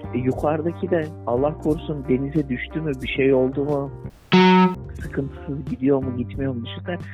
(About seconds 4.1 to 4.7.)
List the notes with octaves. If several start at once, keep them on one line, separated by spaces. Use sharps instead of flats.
F#3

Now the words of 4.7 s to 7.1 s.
sıkıntısız gidiyor mu gitmiyor mu düşünsene